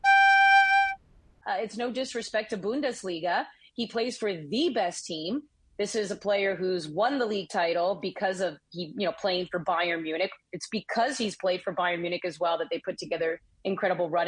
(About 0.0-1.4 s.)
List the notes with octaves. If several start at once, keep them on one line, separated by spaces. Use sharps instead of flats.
G5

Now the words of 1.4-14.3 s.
Uh, it's no disrespect to Bundesliga. He plays for the best team. This is a player who's won the league title because of he, you know, playing for Bayern Munich. It's because he's played for Bayern Munich as well that they put together incredible run